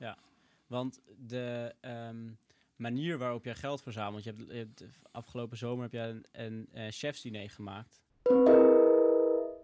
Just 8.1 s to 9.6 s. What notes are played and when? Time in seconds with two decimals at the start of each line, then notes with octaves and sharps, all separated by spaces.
8.26 C4 B4
8.46 E4 G#4 A#4 B4 D#5 E5